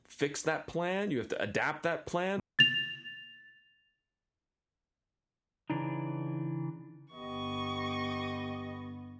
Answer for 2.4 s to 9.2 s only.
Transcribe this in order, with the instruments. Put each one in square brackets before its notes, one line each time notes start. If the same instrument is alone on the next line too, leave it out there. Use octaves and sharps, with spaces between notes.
[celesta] A6 F7
[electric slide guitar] C#3 E3 D4 D#4
[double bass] G1 B3 [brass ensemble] G4 D#5 [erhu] C#6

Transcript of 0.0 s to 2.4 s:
fix that plan. You have to adapt that plan.